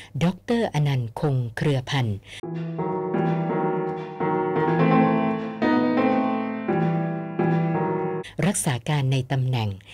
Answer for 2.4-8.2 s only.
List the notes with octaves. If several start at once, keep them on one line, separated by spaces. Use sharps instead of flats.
E3
D#3 F#3
E3 G3
D#3 F#3
D#3 F#3
D#3
E3
A3 C4
A3 C4
B3 D#4
A3 C4
E3 G3
E3 G3
D#3 F#3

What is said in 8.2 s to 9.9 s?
รักษาการในตำแหน่ง